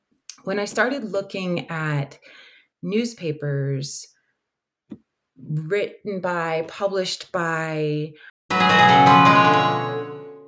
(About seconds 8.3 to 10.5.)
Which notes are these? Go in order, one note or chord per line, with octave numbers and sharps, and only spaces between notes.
F#3 B4
G#4
B2 F#4
G#4
C#3 A4
F3 B4
G#3 D5
C#5
D3
C#5